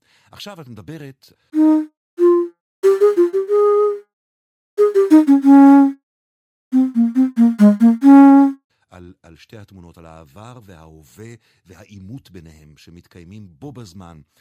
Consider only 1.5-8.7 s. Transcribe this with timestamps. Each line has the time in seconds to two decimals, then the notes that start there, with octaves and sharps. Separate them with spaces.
1.54 D#4
2.19 F4
2.84 G4
3.01 G#4
3.17 F4
3.33 G4
3.49 G#4
4.78 G#4
4.95 G4
5.11 D#4
5.27 C#4
5.43 C#4
6.72 C4
6.95 A#3
7.15 C4
7.37 A#3
7.59 G#3
7.80 A#3
8.03 C#4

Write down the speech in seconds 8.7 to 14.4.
על, על שתי התמונות, על העבר וההווה והעימות ביניהם, שמתקיימים בו בזמן